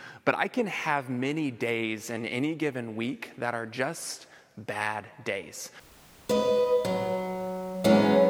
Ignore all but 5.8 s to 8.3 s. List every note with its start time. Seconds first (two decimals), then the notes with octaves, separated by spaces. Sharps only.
6.29 B4 D#5
6.85 F#3
7.84 E3 F#3 G#3 B3 C#4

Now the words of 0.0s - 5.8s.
but I can have many days in any given week that are just bad days?